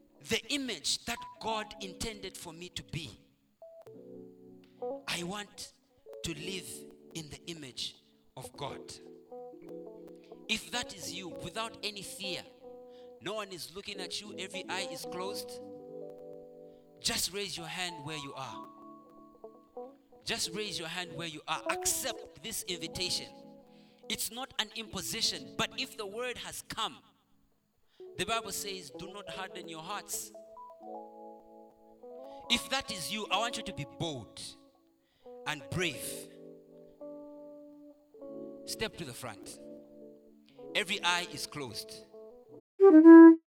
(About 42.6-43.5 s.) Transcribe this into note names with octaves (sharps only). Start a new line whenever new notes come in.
G4
D#4
E4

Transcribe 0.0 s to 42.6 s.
the image that God intended for me to be. I want to live in the image of God. If that is you, without any fear, no one is looking at you, every eye is closed, just raise your hand where you are. Just raise your hand where you are. Accept this invitation. It's not an imposition, but if the word has come, the Bible says, do not harden your hearts. If that is you, I want you to be bold and brave. Step to the front. Every eye is closed.